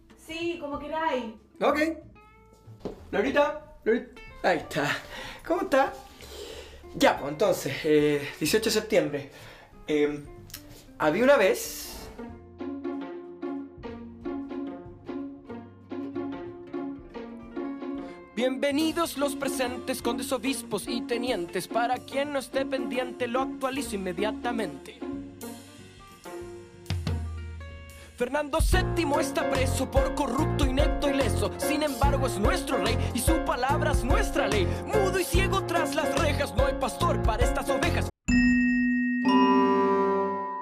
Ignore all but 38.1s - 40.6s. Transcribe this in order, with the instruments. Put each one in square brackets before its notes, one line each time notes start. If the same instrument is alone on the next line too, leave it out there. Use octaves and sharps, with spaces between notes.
[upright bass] B3 [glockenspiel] A#6 E7
[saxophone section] F#2 G3 [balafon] C4 [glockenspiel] A5 B5